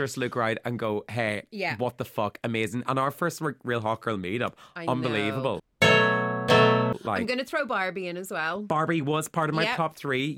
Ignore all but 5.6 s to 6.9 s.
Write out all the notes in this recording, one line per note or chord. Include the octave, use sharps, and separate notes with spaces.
B2 F#3 A3 C#5
B2 F#3 A3